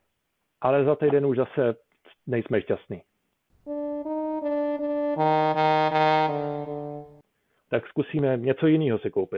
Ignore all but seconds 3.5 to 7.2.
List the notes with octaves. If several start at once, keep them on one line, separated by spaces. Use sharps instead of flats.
D4
D#4
D4
D4
D#3
D#3
D#3
D3
D3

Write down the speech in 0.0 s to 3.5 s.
Ale za týden už zase nejsme šťastní.